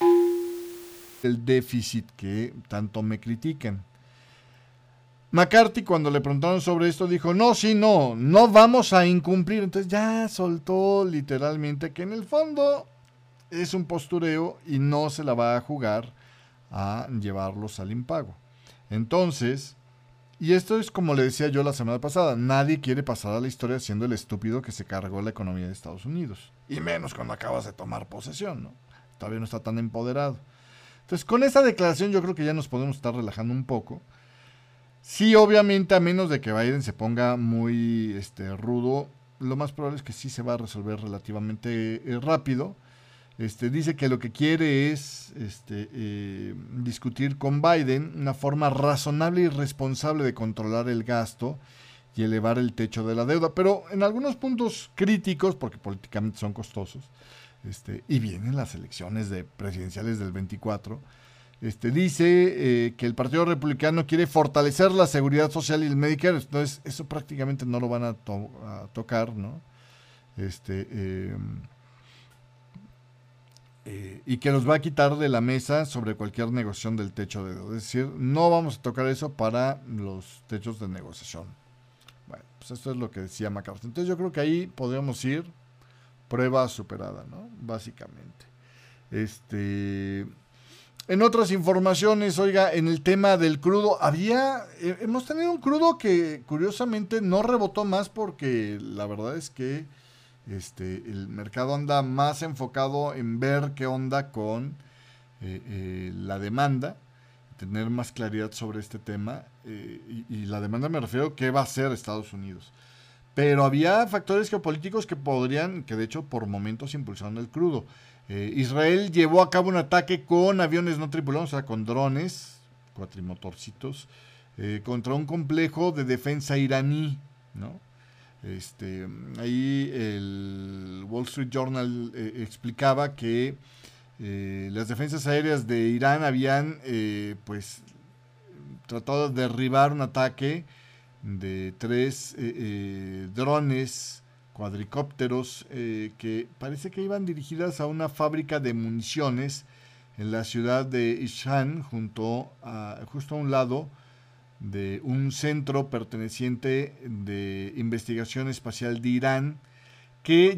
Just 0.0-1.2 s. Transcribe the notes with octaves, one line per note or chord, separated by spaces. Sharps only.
F4 G#5